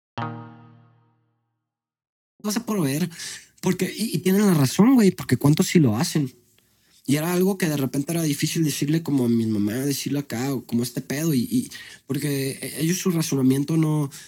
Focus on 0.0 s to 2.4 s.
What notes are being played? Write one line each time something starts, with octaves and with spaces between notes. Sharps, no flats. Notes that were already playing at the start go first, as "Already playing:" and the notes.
A#2 D#3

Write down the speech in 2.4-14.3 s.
¿Vas a proveer? Porque, y, y tienen la razón, güey, porque cuántos sí lo hacen. Y era algo que de repente era difícil decirle como a mi mamá, decirle acá, o como este pedo, y, y- porque ellos su razonamiento no,